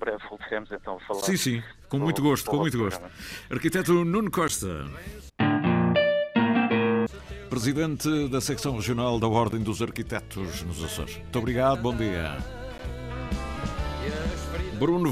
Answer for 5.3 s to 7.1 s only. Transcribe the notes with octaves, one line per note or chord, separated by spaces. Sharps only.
A2 D3
F2 A#2
D5
A2 A#3
A#3 C4
A2 A#4